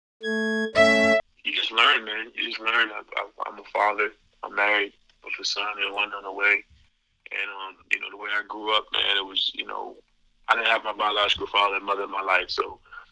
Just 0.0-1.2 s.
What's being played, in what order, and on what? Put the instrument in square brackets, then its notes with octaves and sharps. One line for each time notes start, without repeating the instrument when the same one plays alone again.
[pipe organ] A3 G#6
[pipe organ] A3 C#4 [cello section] E5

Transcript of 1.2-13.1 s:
you just learn, man. You just learn. I, I'm a father. I'm married with a son and one on the way. And um, you know, the way I grew up, man, it was, you know, I didn't have my biological father and mother in my life, so